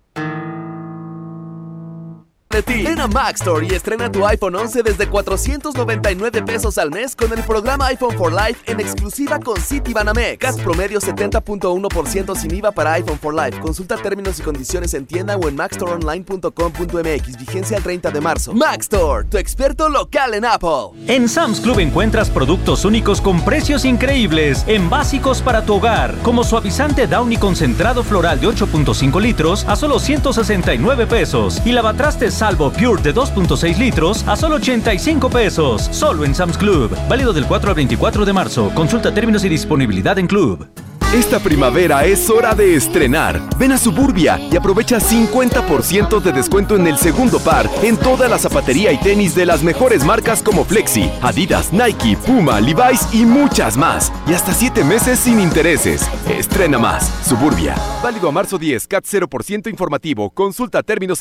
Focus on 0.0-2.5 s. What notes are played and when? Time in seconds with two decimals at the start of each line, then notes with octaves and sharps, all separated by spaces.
0.16 A2 D#3 E3